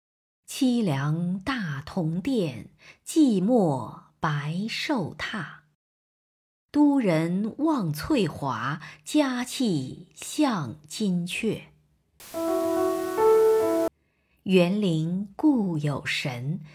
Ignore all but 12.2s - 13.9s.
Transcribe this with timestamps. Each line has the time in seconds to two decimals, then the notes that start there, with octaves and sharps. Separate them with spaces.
12.34 E4
12.48 F#4
12.62 E4
12.76 F#4
13.17 A4
13.60 E4